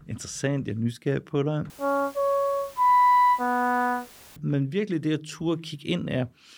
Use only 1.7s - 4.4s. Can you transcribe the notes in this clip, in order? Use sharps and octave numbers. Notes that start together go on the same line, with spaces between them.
C#4
C#5
B5
B3